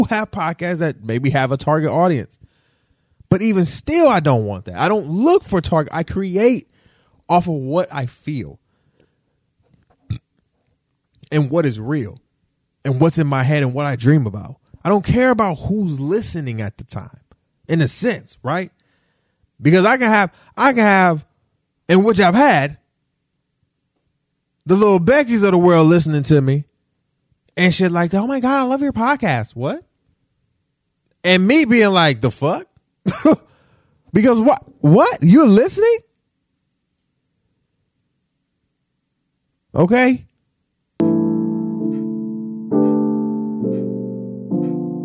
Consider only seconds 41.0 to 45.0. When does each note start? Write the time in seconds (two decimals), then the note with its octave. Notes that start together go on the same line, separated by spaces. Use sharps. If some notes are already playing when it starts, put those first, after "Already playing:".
Already playing: G2 E3 A3 E4
41.80 D3 A3 E4
42.70 D3 A3 D4 G4 B4
43.60 B2 G3 D4 A4 C5
44.50 D3 F3 B3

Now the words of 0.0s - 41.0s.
have podcasts that maybe have a target audience, but even still, I don't want that. I don't look for target. I create off of what I feel and what is real and what's in my head and what I dream about. I don't care about who's listening at the time, in a sense, right? Because I can have, I can have, and which I've had, the little Becky's of the world listening to me and shit like that. Oh my God, I love your podcast. What? And me being like, the fuck? because what? What? You're listening? Okay